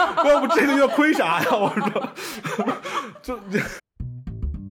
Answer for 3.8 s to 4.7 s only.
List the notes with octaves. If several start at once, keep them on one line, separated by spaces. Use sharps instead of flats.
B2
A1
D2
G2